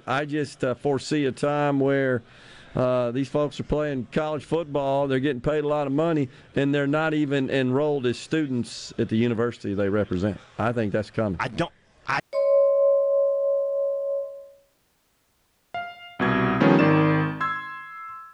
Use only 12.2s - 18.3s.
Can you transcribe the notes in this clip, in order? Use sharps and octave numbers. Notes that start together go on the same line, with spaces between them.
C#5 D#5 C6
F5
C2 B2 G#6
D#3 F3 G3 A3 B3 C#4
G#1 D#3 D5 E7
C6 E6 G#6